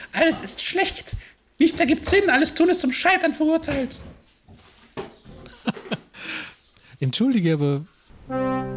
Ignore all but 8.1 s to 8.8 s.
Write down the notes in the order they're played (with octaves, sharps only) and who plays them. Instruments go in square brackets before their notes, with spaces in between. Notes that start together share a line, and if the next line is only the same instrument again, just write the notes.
[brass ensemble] C3 G3 C4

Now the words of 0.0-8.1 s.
Alles ist schlecht. Nichts ergibt Sinn. Alles Tun ist zum Scheitern verurteilt. Entschuldige, aber